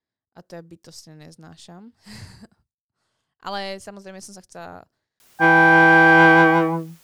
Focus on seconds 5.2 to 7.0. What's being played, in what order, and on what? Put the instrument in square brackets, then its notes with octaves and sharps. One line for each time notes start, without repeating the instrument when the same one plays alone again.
[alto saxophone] E3 [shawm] G5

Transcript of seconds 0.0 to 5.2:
A to ja bytostne neznášam. Ale samozrejme som sa chcela